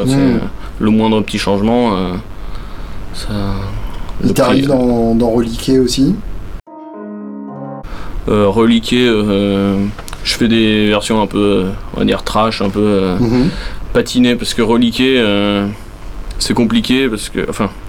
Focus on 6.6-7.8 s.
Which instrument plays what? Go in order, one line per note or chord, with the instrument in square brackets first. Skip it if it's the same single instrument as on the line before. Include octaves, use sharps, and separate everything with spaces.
[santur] D#4 [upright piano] E4
[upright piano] G#3
C#4
[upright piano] C#3 [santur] C4
[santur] C#4
C4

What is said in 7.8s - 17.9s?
euh, reliqué, euh, je fais des versions un peu, euh, on va dire trash, un peu euh, Mhm. patinées, parce que reliqué, euh, c'est compliqué, parce que, enfin,